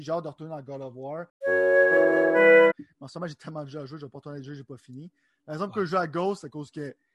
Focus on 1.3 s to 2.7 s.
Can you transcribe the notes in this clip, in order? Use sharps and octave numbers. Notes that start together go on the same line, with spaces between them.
F#2 C#5
E3
G3 B4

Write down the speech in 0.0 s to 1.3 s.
J'ai hâte de retourner dans God of War.